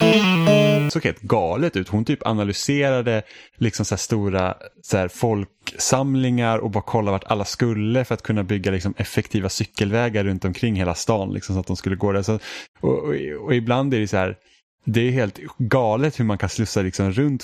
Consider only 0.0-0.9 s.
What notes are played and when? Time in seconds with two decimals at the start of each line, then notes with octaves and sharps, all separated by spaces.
0.01 E3 A3
0.13 G#3
0.24 F#3
0.35 E3
0.47 D3 G#3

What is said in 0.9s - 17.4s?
såg helt galet ut. Hon typ analyserade liksom så stora så här folksamlingar och bara kollade vart alla skulle för att kunna bygga liksom effektiva cykelvägar runt omkring hela stan. Liksom, så att de skulle gå där. Så, och, och, och ibland är det så här, det är helt galet hur man kan slussa liksom runt